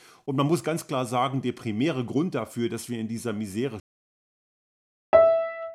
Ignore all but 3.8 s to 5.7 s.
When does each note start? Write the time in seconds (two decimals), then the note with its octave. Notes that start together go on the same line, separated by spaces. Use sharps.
5.13 E5